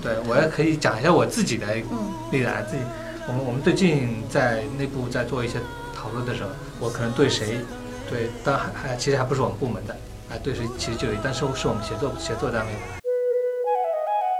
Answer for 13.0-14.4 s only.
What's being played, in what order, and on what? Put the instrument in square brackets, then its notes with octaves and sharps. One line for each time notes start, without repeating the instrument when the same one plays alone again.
[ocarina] B4
A#4
B4
G#5
F#5
E5
D#5
G#5
F#5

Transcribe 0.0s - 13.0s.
对我也可以讲一下我自己的例子啊，自己，我们我们最近在内部在做一些讨论的时候，我可能对谁，对，但还还其实还不是我们部门的，啊，对谁其实就有，但是是我们协作协作单位，